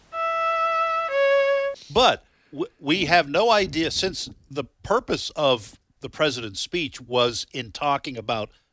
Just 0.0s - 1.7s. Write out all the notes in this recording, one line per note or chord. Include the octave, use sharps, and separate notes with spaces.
E5
C#5